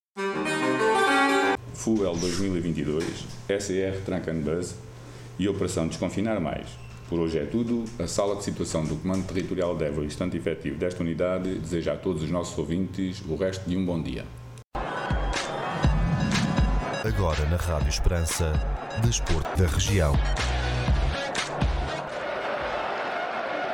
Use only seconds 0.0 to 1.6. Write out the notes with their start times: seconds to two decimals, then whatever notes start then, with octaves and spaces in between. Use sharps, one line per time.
0.17 G3
0.33 D#2
0.45 D#4
0.60 C3
0.79 A3
0.95 G4
1.07 C#4
1.28 G4
1.42 G2